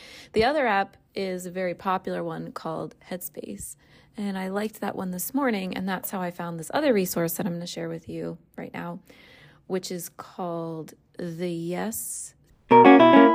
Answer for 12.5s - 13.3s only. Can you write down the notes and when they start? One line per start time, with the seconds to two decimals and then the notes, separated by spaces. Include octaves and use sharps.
12.71 B2 A#4
12.85 A#3 C#4 F#4
12.99 B2 E4
13.13 A#3 C#4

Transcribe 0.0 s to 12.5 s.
The other app is a very popular one called Headspace. And I liked that one this morning. And that's how I found this other resource that I'm going to share with you right now, which is called The Yes